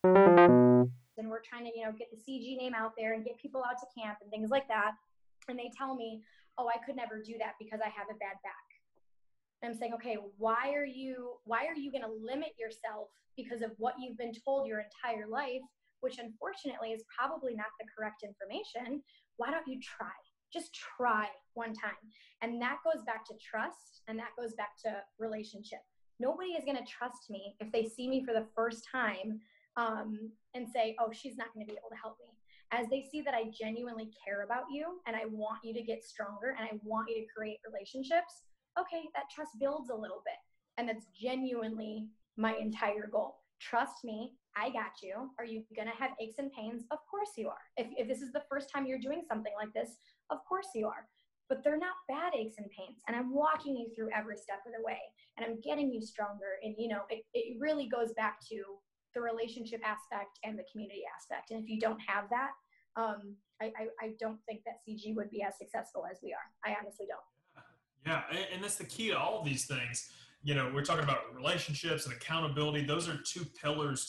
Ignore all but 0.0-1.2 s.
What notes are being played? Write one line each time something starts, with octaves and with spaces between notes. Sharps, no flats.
F#3
G3
F3
F3
B2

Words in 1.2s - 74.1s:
and we're trying to, you know, get the CG name out there and get people out to camp and things like that. And they tell me, oh, I could never do that because I have a bad back. I'm saying, okay, why are you why are you going to limit yourself because of what you've been told your entire life, which unfortunately is probably not the correct information? Why don't you try? Just try one time. And that goes back to trust and that goes back to relationship. Nobody is going to trust me if they see me for the first time um, and say, oh, she's not going to be able to help me. As they see that I genuinely care about you and I want you to get stronger and I want you to create relationships, okay, that trust builds a little bit. And that's genuinely my entire goal. Trust me, I got you. Are you going to have aches and pains? Of course you are. If, if this is the first time you're doing something like this, of course you are. But they're not bad aches and pains. And I'm walking you through every step of the way and I'm getting you stronger. And, you know, it, it really goes back to the relationship aspect and the community aspect. And if you don't have that, um, I, I, I don't think that CG would be as successful as we are. I honestly don't. Yeah, and that's the key to all of these things. You know, we're talking about relationships and accountability. Those are two pillars